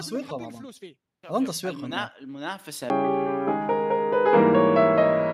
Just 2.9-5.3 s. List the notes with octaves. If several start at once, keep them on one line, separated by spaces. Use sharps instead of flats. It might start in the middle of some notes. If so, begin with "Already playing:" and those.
Already playing: C#3 G3 C#4 E4 G#4 G5
G4
G4
D#3 G#3 D#4 G#4
A#4
A#4
B4
G#4
G#2 E3 G3 A#3 A#4
C#5
E5
D#5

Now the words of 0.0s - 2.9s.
تسويقهم. فلوس فيه أظن تسويقهم المنا... المنافسة